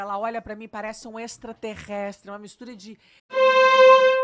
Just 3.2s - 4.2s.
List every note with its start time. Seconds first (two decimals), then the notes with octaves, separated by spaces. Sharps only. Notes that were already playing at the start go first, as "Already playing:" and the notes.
3.35 C5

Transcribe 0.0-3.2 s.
Ela olha pra mim, parece um extraterrestre, uma mistura de